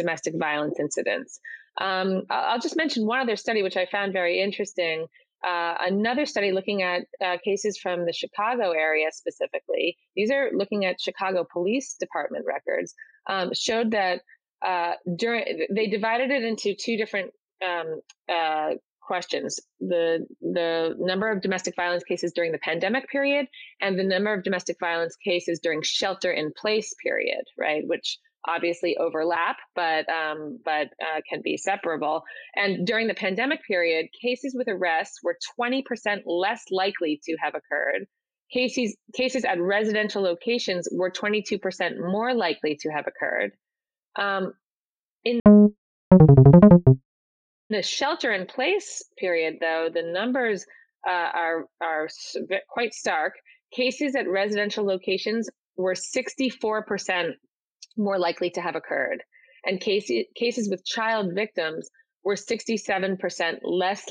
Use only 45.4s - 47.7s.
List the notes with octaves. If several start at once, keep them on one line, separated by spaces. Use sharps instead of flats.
G#3
F#3
D#3
C#3
C3
C#3
F3
G#3
F3
C3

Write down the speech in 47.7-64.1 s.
the shelter in place period though the numbers uh, are are quite stark. Cases at residential locations were 64% more likely to have occurred, and cases cases with child victims were 67% less